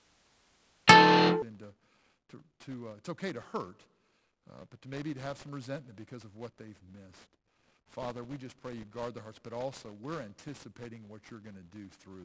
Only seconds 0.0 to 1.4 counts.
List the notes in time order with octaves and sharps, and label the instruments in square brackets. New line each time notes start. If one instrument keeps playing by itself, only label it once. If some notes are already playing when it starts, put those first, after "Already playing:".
[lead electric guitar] F3 D#4 [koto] A4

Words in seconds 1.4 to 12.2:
and to, to, to uh, it's okay to hurt, uh, but to maybe to have some resentment because of what they've missed. Father, we just pray you guard their hearts, but also we're anticipating what you're going to do through